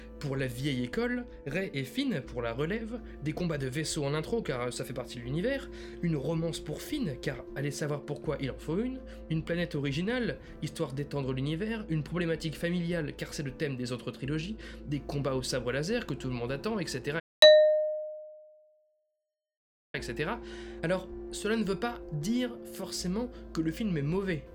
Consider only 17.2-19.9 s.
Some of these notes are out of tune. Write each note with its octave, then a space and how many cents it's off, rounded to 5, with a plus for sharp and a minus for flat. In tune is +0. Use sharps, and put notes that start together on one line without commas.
D#5 -25